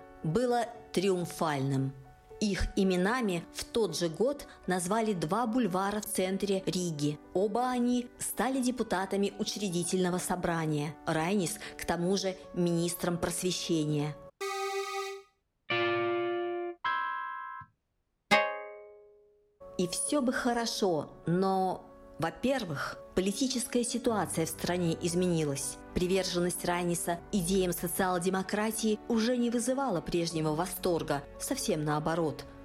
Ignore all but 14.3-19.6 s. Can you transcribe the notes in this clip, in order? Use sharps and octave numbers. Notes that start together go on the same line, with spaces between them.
G4 D#6 B6 C#7
F4 D5
B5 C6 E6 G6 G#6
G#4 C5 C#5 D#5